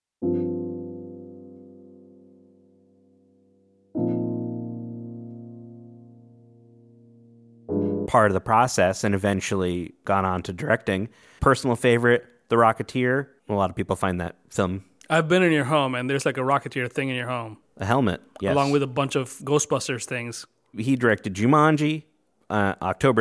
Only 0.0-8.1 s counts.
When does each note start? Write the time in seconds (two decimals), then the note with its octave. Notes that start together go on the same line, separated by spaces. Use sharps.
0.22 G2 F3 C4 F4
3.95 A#2 F3 C4 D#4
7.69 G2 F3 G#3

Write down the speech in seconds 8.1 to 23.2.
part of the process and eventually got on to directing. Personal favorite, The Rocketeer. A lot of people find that film. I've been in your home, and there's like a Rocketeer thing in your home. A helmet, yes. Along with a bunch of Ghostbusters things. He directed Jumanji, uh, October